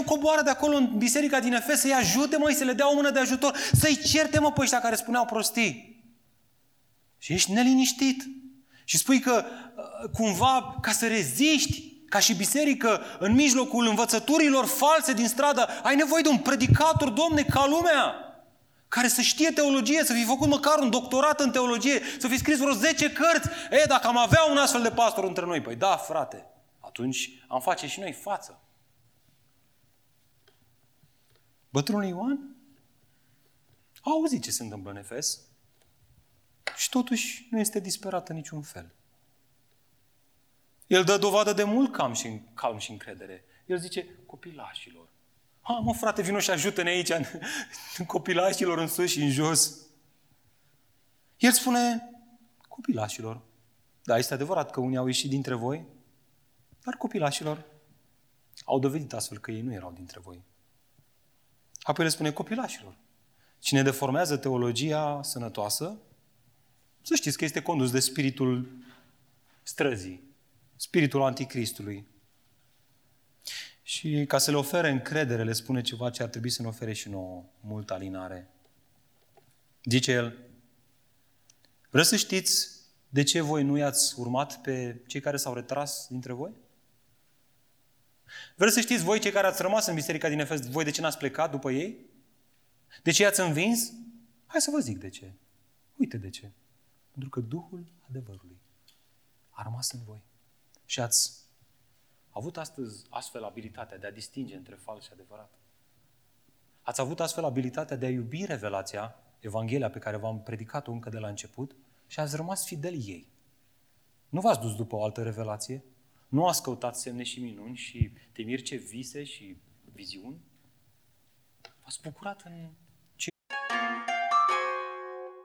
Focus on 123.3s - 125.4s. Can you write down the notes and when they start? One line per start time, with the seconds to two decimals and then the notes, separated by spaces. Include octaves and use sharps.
123.50 C#5 G#5
123.70 A#3 B3 F4
124.08 F5 G5
124.31 D6 E6
124.49 F#4 C5 G#5 C6